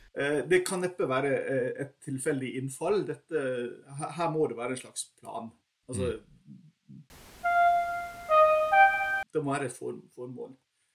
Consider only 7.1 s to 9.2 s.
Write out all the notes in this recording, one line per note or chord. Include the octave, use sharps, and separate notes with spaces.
F5
D#5
G5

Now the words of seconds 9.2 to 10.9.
Det må være et formål.